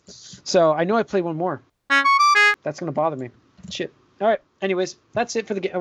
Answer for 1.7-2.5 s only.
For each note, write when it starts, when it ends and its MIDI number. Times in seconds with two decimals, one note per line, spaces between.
1.90 1.99 61
2.05 2.17 85
2.19 2.32 86
2.35 2.50 68